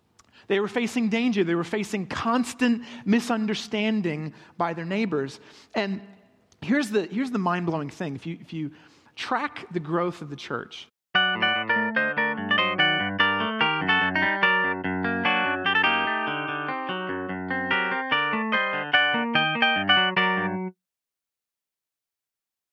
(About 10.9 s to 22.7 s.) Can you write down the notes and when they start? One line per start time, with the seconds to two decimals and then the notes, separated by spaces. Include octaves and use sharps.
11.15 F#3 D5 F#5
11.35 A2
11.42 D5 F#5
11.55 A2
11.69 A#4 D5
11.76 A3
11.96 D3 C5 D#5
12.17 A3 A#4 D5
12.38 G2
12.51 D5
12.58 F#3 C5 D#5
12.78 D#3 D5 F#5
13.00 G2
13.19 G2 A#4 D5
13.40 A3
13.61 D#3 G4 A#4
13.81 F#2
13.88 F#4 A4
14.02 F#2
14.16 D#4
14.22 G3
14.43 F#3 A#4 D5
14.64 F#2
14.84 F#2
15.04 A#3
15.25 F#3 D4 F#4
15.45 F#2
15.65 F#2 G4
15.75 A4
15.84 A#3 D#4 G4
16.07 A3
16.27 D3
16.48 D3
16.68 C4
16.89 F#3
17.09 F#2
17.29 F#2
17.51 C4
17.71 F#3 G4 A#4
17.91 C4
18.11 D3 A#4 D5
18.33 A3
18.52 G3 C5 D#5
18.73 D3
18.93 D3 D5 F#5
19.14 A#3
19.35 D#3 D#5 G5
19.55 A#3
19.62 D#5 G5
19.76 G2
19.89 D5 F#5
19.97 F#3
20.17 F#3 A#4 D5
20.37 G2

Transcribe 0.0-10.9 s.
They were facing danger. They were facing constant misunderstanding by their neighbors. And here's the, here's the mind blowing thing. If you, if you track the growth of the church.